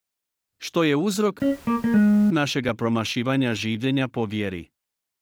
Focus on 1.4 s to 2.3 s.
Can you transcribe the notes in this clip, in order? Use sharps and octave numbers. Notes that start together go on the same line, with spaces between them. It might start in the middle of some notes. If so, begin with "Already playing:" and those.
C#4
A#3
A#3
G#3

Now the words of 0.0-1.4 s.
Što je uzrok